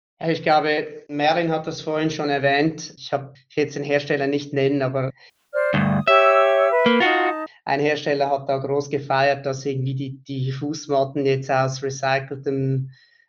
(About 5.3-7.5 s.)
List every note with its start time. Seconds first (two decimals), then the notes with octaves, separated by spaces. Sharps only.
5.54 C5 D5 F6
5.74 D2 G2 D#6
6.08 G4 C#5 E5 E6
6.70 B4
6.86 A#3
7.00 D#4 F4 F#4 A5